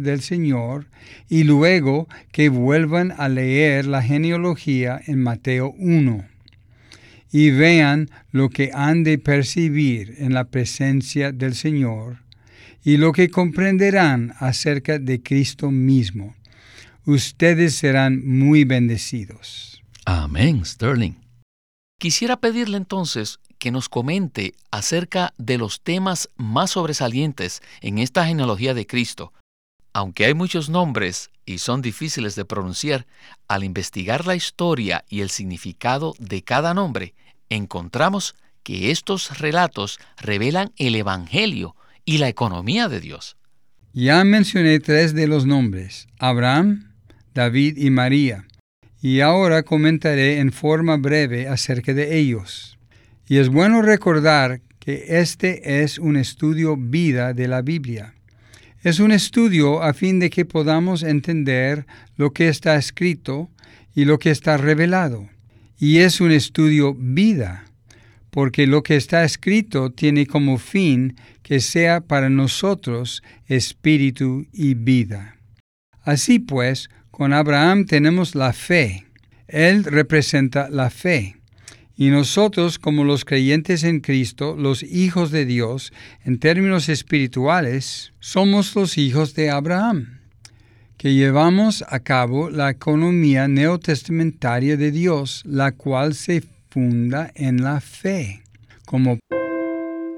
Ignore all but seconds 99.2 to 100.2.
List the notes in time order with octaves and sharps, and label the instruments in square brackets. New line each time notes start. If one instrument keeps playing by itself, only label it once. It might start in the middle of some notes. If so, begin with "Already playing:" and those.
[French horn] E4 [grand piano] C5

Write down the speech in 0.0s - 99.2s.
del Señor y luego que vuelvan a leer la genealogía en Mateo 1 y vean lo que han de percibir en la presencia del Señor y lo que comprenderán acerca de Cristo mismo. Ustedes serán muy bendecidos. Amén, Sterling. Quisiera pedirle entonces que nos comente acerca de los temas más sobresalientes en esta genealogía de Cristo. Aunque hay muchos nombres y son difíciles de pronunciar, al investigar la historia y el significado de cada nombre, encontramos que estos relatos revelan el Evangelio y la economía de Dios. Ya mencioné tres de los nombres, Abraham, David y María, y ahora comentaré en forma breve acerca de ellos. Y es bueno recordar que este es un estudio vida de la Biblia. Es un estudio a fin de que podamos entender lo que está escrito y lo que está revelado. Y es un estudio vida, porque lo que está escrito tiene como fin que sea para nosotros espíritu y vida. Así pues, con Abraham tenemos la fe. Él representa la fe. Y nosotros, como los creyentes en Cristo, los hijos de Dios, en términos espirituales, somos los hijos de Abraham, que llevamos a cabo la economía neotestamentaria de Dios, la cual se funda en la fe, como